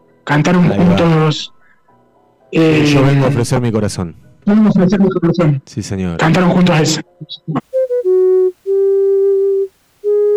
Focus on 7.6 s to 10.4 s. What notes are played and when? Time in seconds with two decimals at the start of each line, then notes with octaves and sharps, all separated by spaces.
7.73 C5
7.89 B4
8.04 F#4
8.66 G4
10.04 G#4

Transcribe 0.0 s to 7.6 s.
Cantaron juntos. eh, Yo vengo a ofrecer mi corazón. Yo vengo a ofrecer mi corazón. Sí, señor. Cantaron juntos ese.